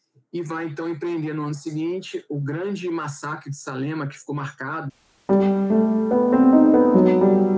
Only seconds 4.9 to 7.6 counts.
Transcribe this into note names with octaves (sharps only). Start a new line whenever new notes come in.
G3
A3
B3
C4
D#4
B3
F#3
G3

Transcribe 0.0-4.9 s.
e vai, então, empreender no ano seguinte o grande massacre de Salema, que ficou marcado